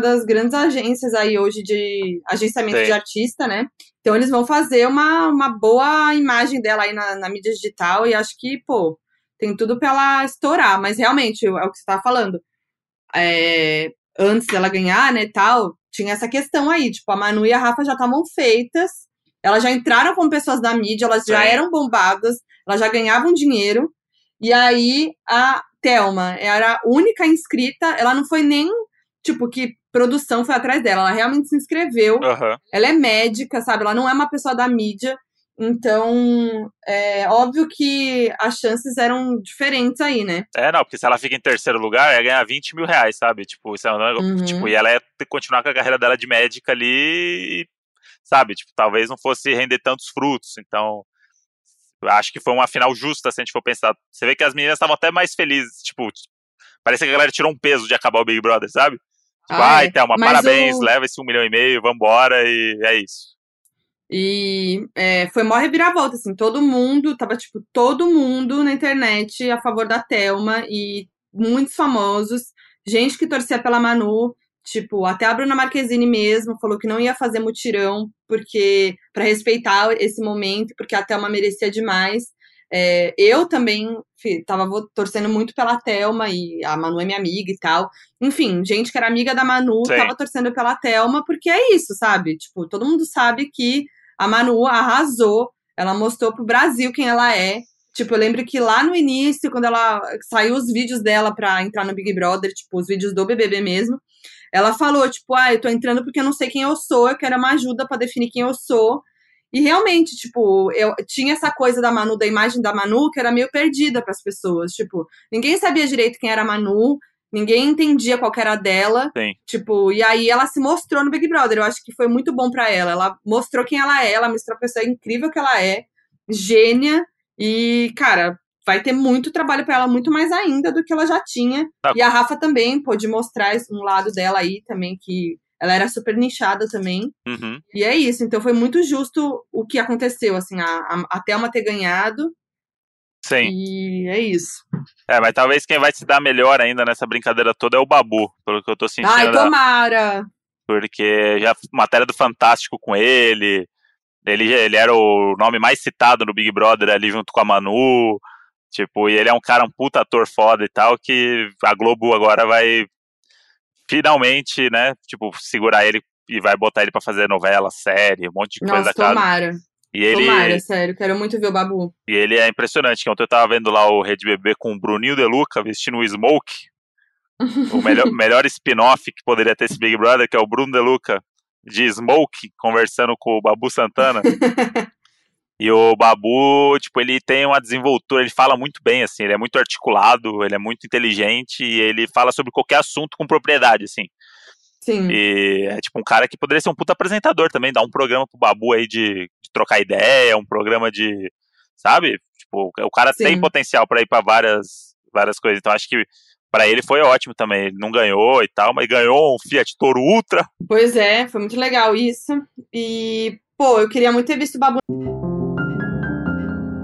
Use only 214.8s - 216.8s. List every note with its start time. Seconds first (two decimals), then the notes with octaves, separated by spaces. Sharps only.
214.89 C3
215.06 C2
215.23 F3
215.40 C2
215.57 D3 F6
215.74 G#3
215.80 G#6
215.91 D2
216.03 G6
216.08 D4
216.26 F2 F6
216.43 G#3
216.49 F6
216.60 C3